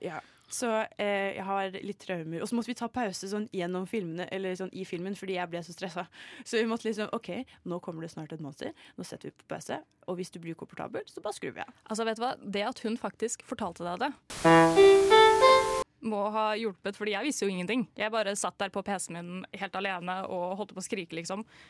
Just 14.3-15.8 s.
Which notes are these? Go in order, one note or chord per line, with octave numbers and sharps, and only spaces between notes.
E3
G4
A4
C5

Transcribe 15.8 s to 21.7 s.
må ha hjulpet, fordi jeg visste jo ingenting. Jeg bare satt der på PC-en min helt alene og holdt på å skrike, liksom.